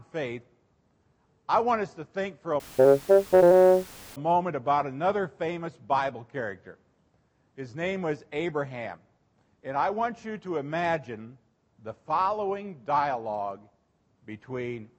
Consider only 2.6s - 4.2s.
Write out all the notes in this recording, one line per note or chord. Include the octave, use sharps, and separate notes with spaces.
C3
C#3
G3
F#3
F3
F#3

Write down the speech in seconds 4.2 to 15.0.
moment about another famous Bible character. His name was Abraham. And I want you to imagine the following dialogue between